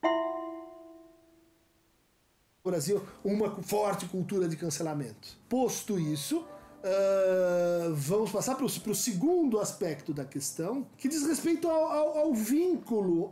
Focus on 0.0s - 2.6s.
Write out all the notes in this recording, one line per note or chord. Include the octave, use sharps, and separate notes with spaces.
E4 F4 E5 F#5 C6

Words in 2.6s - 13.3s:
Brasil uma forte cultura de cancelamento. Posto isso, Uh, vamos passar para o segundo aspecto da questão, que diz respeito ao, ao, ao vínculo